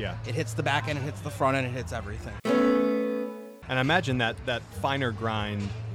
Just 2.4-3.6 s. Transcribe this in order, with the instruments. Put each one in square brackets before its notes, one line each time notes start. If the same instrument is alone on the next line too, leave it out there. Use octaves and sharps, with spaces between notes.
[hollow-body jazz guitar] A3 B3 C#4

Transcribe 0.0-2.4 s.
Yeah. It hits the back end, it hits the front end, it hits everything.